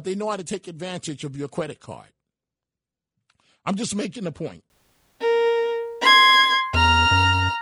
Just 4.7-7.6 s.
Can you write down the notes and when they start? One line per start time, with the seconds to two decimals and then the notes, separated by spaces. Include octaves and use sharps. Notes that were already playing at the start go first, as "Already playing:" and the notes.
5.20 A#4
6.01 C6 G#6
6.74 E2 A#5 F6
7.11 F#2